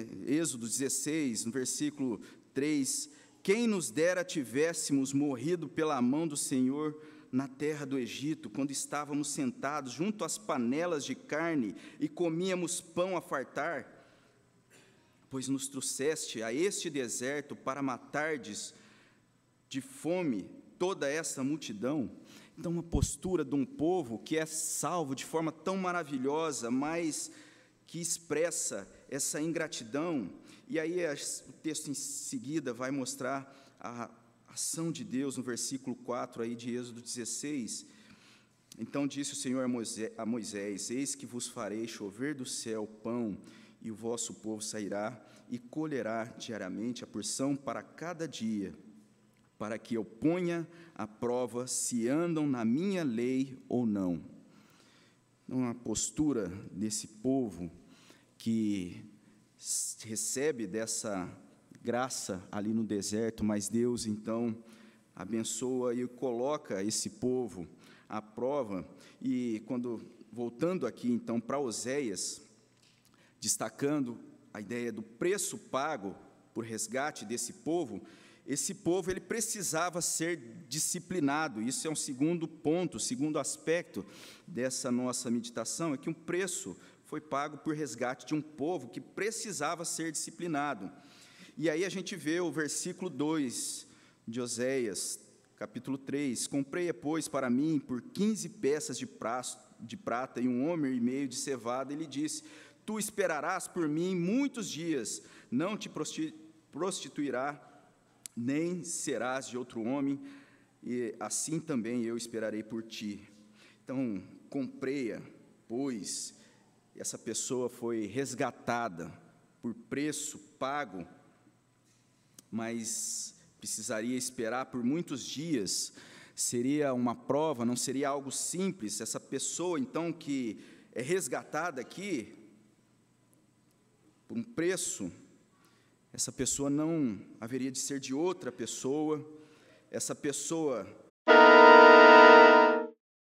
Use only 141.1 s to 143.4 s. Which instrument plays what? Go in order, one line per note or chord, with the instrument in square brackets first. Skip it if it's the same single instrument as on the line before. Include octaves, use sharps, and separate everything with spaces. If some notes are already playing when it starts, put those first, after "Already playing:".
[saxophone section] A#3 B3 D#4 E4 A4 A#4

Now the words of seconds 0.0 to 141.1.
Êxodo 16, no versículo 3: Quem nos dera tivéssemos morrido pela mão do Senhor na terra do Egito, quando estávamos sentados junto às panelas de carne e comíamos pão a fartar? Pois nos trouxeste a este deserto para matardes de fome toda essa multidão. Então, uma postura de um povo que é salvo de forma tão maravilhosa, mas que expressa essa ingratidão. E aí o texto em seguida vai mostrar a ação de Deus no versículo 4 aí de Êxodo 16. Então disse o Senhor a Moisés: Eis que vos farei chover do céu pão, e o vosso povo sairá e colherá diariamente a porção para cada dia para que eu ponha à prova se andam na minha lei ou não. Uma postura desse povo que recebe dessa graça ali no deserto, mas Deus então abençoa e coloca esse povo à prova. E quando voltando aqui então para Oséias, destacando a ideia do preço pago por resgate desse povo, esse povo ele precisava ser disciplinado. Isso é um segundo ponto, segundo aspecto dessa nossa meditação, é que um preço foi pago por resgate de um povo que precisava ser disciplinado. E aí a gente vê o versículo 2 de Oséias, capítulo 3: Comprei, pois, para mim por 15 peças de, de prata e um homem e meio de cevada, e lhe disse: Tu esperarás por mim muitos dias, não te prostituirá nem serás de outro homem, e assim também eu esperarei por ti. Então, comprei-a, pois essa pessoa foi resgatada por preço pago, mas precisaria esperar por muitos dias. Seria uma prova, não seria algo simples. Essa pessoa, então, que é resgatada aqui por um preço essa pessoa não haveria de ser de outra pessoa, essa pessoa